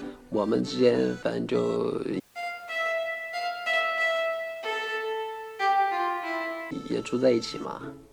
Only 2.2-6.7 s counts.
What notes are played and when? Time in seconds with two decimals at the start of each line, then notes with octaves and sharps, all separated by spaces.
2.36 F5
2.68 E5
3.33 F5
3.66 E5
3.98 E5
4.63 A4
5.59 G4
5.91 F4
6.23 E4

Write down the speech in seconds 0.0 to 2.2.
我们之间反正就